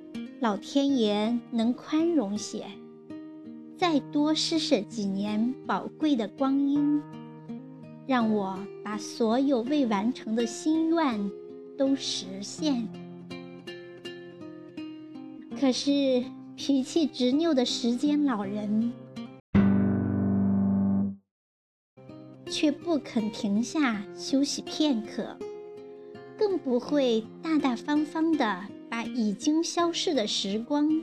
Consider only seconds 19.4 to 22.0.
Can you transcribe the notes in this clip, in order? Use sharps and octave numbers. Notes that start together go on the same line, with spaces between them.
G2 B2 G3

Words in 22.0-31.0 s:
却不肯停下休息片刻，更不会大大方方的把已经消逝的时光